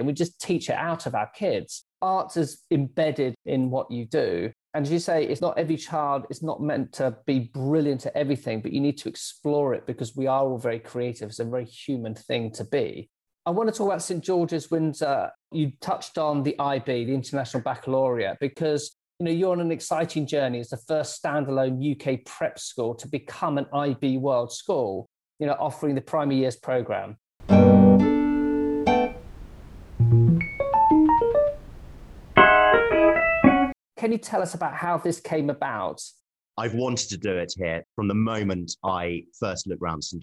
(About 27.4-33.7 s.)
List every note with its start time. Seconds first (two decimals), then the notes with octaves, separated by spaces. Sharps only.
27.49 G2 B2 G3 A#3 D#5 G5
27.99 D4 A4
28.86 A3 B3 F#5 G5 A5
30.00 A#2
30.12 A#2
30.28 E3
30.41 C#7
30.60 C#5
30.74 A5
30.91 D#4
31.09 A#5
31.21 A#4
31.35 D5
32.37 D#4 G#4 E5 F#5 C6
32.74 A#4
32.91 E4 G#4 D#5
33.16 E5
33.44 C#4 F#5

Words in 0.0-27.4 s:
and we just teach it out of our kids. Art is embedded in what you do. And as you say, it's not every child, it's not meant to be brilliant at everything, but you need to explore it because we are all very creative. It's a very human thing to be. I want to talk about St. George's Windsor. You touched on the IB, the International Baccalaureate, because you know you're on an exciting journey as the first standalone UK prep school to become an IB World School, you know, offering the primary years program.